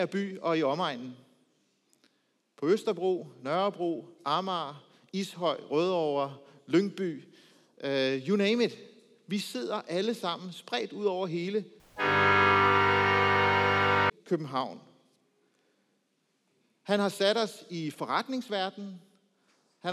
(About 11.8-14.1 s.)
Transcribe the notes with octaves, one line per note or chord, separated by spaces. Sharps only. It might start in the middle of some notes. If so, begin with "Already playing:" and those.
G2 D3 G3 B3 D#4 G#4
A#4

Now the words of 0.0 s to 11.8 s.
by og i omegnen. På Østerbro, Nørrebro, Amager, Ishøj, Rødovre, Lyngby, øh, you name it. Vi sidder alle sammen spredt ud over hele